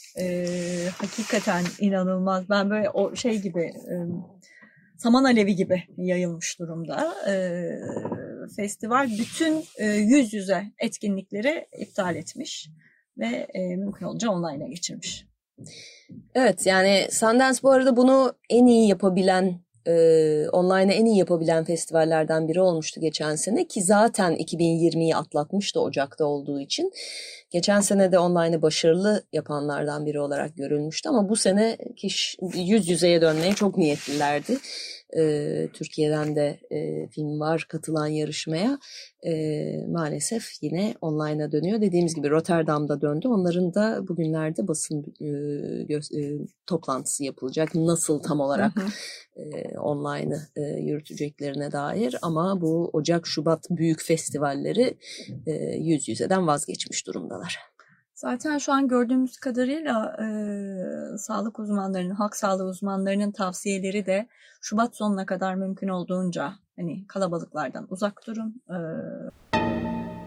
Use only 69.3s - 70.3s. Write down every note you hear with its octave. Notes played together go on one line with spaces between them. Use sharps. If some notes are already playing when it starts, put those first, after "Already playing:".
A#1 D#2 A2 D#5 A5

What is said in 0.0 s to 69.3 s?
e, hakikaten inanılmaz. Ben böyle o şey gibi e, saman alevi gibi yayılmış durumda. E, festival bütün e, yüz yüze etkinlikleri iptal etmiş ve e, mümkün olunca online'a geçirmiş. Evet yani Sundance bu arada bunu en iyi yapabilen e, online'a en iyi yapabilen festivallerden biri olmuştu geçen sene ki zaten 2020'yi atlatmıştı Ocak'ta olduğu için. Geçen sene de online'ı başarılı yapanlardan biri olarak görülmüştü ama bu sene kiş, yüz yüzeye dönmeye çok niyetlilerdi. E, Türkiye'den de e, film var katılan yarışmaya. E, maalesef yine online'a dönüyor. Dediğimiz gibi Rotterdam'da döndü. Onların da bugünlerde basın e, gö- e, toplantısı yapılacak. Nasıl tam olarak hı hı. e, online'ı e, yürüteceklerine dair ama bu Ocak-Şubat büyük festivalleri e, yüz yüzeden vazgeçmiş durumdalar. Zaten şu an gördüğümüz kadarıyla e, sağlık uzmanlarının, halk sağlığı uzmanlarının tavsiyeleri de Şubat sonuna kadar mümkün olduğunca hani kalabalıklardan uzak durun, e,